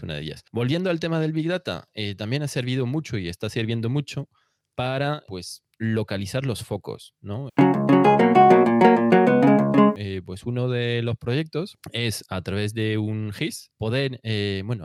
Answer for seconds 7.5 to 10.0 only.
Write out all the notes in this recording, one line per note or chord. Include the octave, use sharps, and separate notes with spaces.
C#3 F#3
C#2
C#3 F#3
C#2 G#4
B2 F#3 A#3
C#2 F#4
B2 F#3 A#3
A#2
F#3 A#3
A#2
F#3 A#3
C#2 B3
C#3 G#3
C#2
C#3 G#3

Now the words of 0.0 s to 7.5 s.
una de ellas. Volviendo al tema del Big Data, eh, también ha servido mucho y está sirviendo mucho para pues localizar los focos, ¿no?